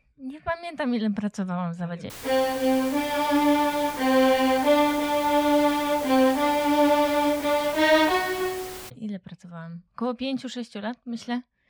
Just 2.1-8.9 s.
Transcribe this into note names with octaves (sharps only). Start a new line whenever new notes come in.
C4
C4
D4
C4
D4
D4
C4
D4
D4
D#4
F#4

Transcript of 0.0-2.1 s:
nie pamiętam ile pracowałam w zawodzie.